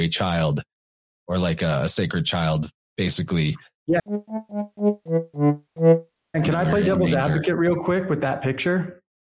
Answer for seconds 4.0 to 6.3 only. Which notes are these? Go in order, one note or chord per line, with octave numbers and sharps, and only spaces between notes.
G#3
A3
G#3
G#3
E3
D3
E3